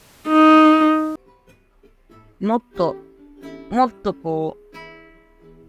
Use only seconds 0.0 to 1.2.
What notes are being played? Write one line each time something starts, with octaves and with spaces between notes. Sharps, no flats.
D#4